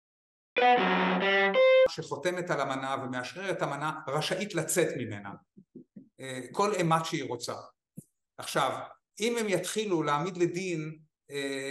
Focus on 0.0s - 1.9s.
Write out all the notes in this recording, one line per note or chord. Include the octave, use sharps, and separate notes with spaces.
B4 F#5
F2 F#3
G3
C5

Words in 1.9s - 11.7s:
שחותמת על אמנה ומאשררת אמנה רשאית לצאת ממנה כל אימת שהיא רוצה. עכשיו אם הם יתחילו להעמיד לדין אה,